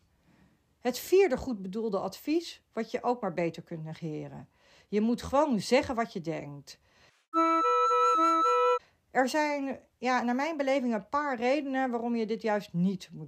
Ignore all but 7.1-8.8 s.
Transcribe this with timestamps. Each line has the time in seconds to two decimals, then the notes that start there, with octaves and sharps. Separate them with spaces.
7.34 E4 E6
7.61 B4
7.88 B4
8.15 E4
8.43 B4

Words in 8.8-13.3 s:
Er zijn, ja, naar mijn beleving, een paar redenen waarom je dit juist niet moet